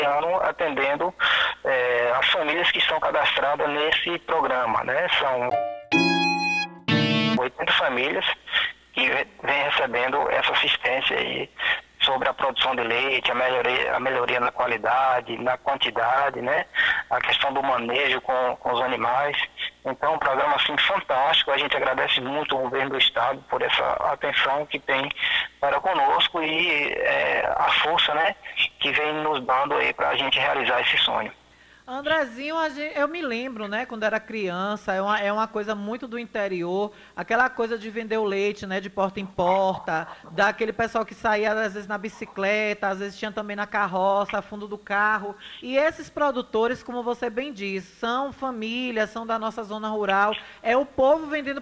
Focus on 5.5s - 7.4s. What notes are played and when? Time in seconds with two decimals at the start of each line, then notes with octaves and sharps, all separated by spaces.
5.51 D5 F5
5.93 F3 C#4 E4 G#5
6.89 A#2 D3 D#3 A3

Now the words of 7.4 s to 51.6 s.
80 famílias que vem recebendo essa assistência aí sobre a produção de leite, a melhoria, a melhoria na qualidade, na quantidade, né? A questão do manejo com, com os animais. Então, um programa assim fantástico. A gente agradece muito o governo do estado por essa atenção que tem para conosco e é, a força, né, que vem nos dando para a gente realizar esse sonho. Andrezinho, eu me lembro, né, quando era criança, é uma, é uma coisa muito do interior, aquela coisa de vender o leite, né, de porta em porta, daquele pessoal que saía às vezes na bicicleta, às vezes tinha também na carroça, fundo do carro. E esses produtores, como você bem diz, são famílias, são da nossa zona rural, é o povo vendendo